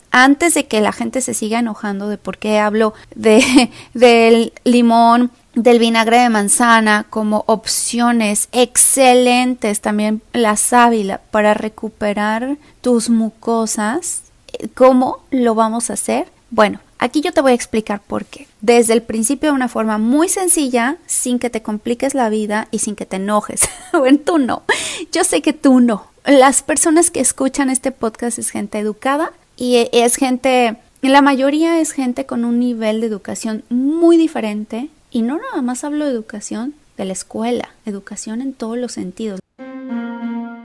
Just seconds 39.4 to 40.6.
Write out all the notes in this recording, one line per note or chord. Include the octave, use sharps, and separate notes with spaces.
C4
A#3
A#3